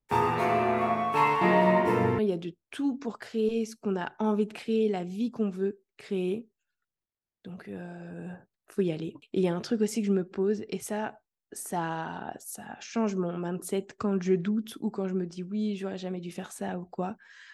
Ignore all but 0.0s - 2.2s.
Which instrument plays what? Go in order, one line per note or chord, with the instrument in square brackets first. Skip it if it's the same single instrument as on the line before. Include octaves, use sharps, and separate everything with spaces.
[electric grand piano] E2 A#2 A5 [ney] G#4 [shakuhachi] A#5
[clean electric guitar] A3 D4 [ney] F#4 [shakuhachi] F5
[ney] C#6
[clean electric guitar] D3 A5 C6 [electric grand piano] A4 [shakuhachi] A#5
[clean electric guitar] F#3 A#3 B3 [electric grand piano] F4 G#4 [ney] D#5
[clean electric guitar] G2 B2 [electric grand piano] F4 [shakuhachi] A4 [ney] A#4